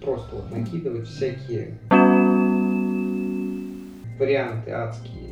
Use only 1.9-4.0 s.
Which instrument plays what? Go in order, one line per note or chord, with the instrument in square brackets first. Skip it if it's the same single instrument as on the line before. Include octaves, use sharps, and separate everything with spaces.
[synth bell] G3 B3 C#4 F#4 E7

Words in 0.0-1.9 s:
просто вот накидывать всякие